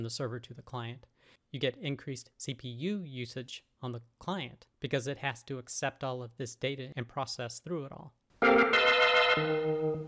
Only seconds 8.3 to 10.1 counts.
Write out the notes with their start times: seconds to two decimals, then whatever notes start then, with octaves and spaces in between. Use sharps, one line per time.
8.42 A#3 C4 G4 A4 A#4 F5
8.73 B4 D#5 F5 A5 C6 E6
9.37 D#3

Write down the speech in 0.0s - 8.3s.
the server to the client. You get increased CPU usage on the client because it has to accept all of this data and process through it all